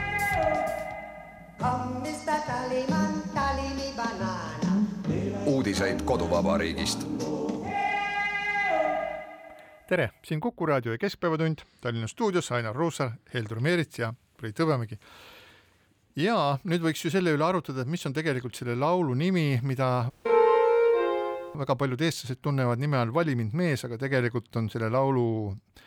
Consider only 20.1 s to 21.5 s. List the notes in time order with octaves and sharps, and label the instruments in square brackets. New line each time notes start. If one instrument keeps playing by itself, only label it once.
[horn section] A4 C5 [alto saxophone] A#4
[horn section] F4 G#4 C5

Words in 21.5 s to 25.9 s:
väga paljud eestlased tunnevad nime all Vali mind mees, aga tegelikult on selle laulu